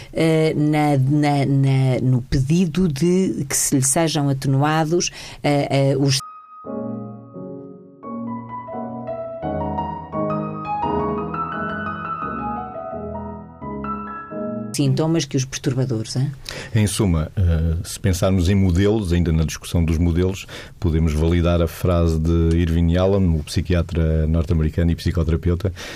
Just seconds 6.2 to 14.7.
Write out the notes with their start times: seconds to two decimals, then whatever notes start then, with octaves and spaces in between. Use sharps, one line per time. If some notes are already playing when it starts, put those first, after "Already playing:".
Already playing: D#6
6.64 A#2 G#3 C#4
7.34 C#3 F#3 C#4
8.03 A#2 A#3 C#4 C#6
8.27 B5
8.49 B5
8.67 E5
8.73 B2 A#3 C#4 F#5
9.07 E5
9.42 E2 D#3 G#3 C#4 F#5
9.60 A#5
9.78 A#5
10.12 G#2 D#3 G#3 C#6
10.30 D#6
10.65 G#5
10.82 D#2 C#3 E3 G#3 B3 A#5
11.00 C#6
11.18 D#6
11.34 E6
11.52 F#2 E3 G#3 F#6
11.69 F#6
11.86 D#6
12.05 E6
12.22 C#2 B2 F#3 A#3 D#6
12.39 G#5
12.56 F#5
12.74 E5
12.91 E2 B2 G#3 E5
13.14 A#5
13.61 C#2 C#3 G#3 D#4 B5
13.84 E6
14.07 G#6
14.30 A#2 G#3 B3 D#4